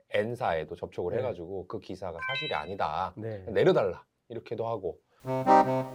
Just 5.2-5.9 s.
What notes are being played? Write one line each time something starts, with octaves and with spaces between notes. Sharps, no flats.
C3
G3 C4 D#4 G4
C3